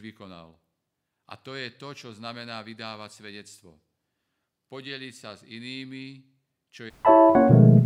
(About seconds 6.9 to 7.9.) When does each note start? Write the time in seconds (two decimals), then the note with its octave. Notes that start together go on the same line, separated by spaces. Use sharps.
7.05 E4 G4 C#5 E5 A5 B5
7.35 A#3 C#4 F4 C#5 F#5
7.49 B2 D#3 F3 G#3 A3